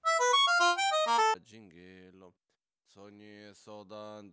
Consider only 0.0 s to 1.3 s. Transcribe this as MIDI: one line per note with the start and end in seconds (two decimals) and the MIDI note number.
0.06 0.17 76
0.19 0.30 71
0.33 0.43 85
0.47 0.55 77
0.60 0.71 65
0.78 0.87 79
0.92 1.07 75
1.07 1.14 58
1.18 1.32 69